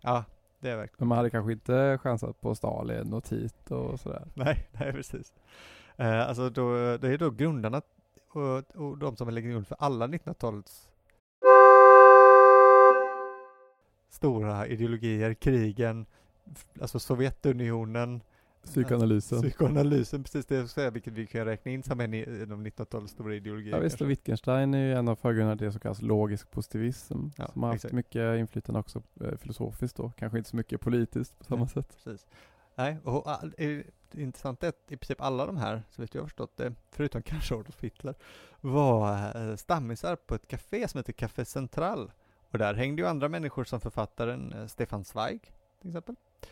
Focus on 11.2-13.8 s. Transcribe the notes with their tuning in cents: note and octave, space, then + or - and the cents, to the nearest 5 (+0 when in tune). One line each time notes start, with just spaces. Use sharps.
G4 +0 C5 -25